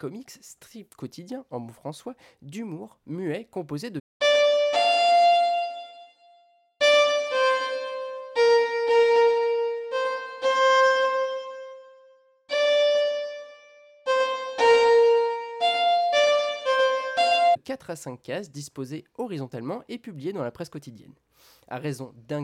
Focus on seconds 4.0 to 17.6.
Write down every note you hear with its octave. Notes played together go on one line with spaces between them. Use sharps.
D5
F5
D5
C5
A#4
A#4
C5
C5
D5
C5
A#4
F5
D5
C5
F5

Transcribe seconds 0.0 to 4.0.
comics, strip quotidien en bon françois, d'humour, muet, composé de